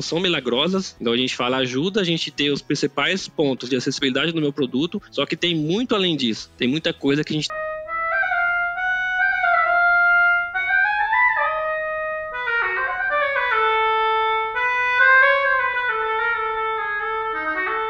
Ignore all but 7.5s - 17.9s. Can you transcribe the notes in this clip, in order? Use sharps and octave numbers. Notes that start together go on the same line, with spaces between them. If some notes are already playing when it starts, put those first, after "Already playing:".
Already playing: D#5
E5
G5
F#5
F5
F#5
G5
F#5
F5
E5
F5
F#5
G5
G#5
A5
B5
A5
D5
D#5
B4
A#4
F#4
C5
F#5
G5
D5
C#5
B4
A4
B4
C5
C#5
C5
B4
B4
A4
A4
A#4
A4
A4
G#4
A4
A4
D#4
D#4
F#4
A4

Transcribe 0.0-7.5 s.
são milagrosas, então a gente fala ajuda a gente ter os principais pontos de acessibilidade no meu produto, só que tem muito além disso, tem muita coisa que a gente